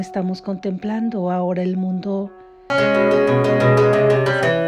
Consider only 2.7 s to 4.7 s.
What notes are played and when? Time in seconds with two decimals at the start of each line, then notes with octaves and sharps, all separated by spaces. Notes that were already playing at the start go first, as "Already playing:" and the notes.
Already playing: C#4
2.78 G#3
2.95 B2
3.11 G#3
3.27 B2
3.44 G#3
3.60 B2
3.77 G#3
3.93 C3
4.10 C3
4.26 G3
4.43 E3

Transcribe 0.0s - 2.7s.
estamos contemplando ahora el mundo.